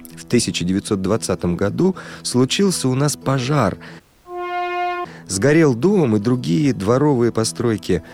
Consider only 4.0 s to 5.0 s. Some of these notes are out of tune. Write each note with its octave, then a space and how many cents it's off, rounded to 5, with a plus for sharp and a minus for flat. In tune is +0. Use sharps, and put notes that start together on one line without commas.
F4 +25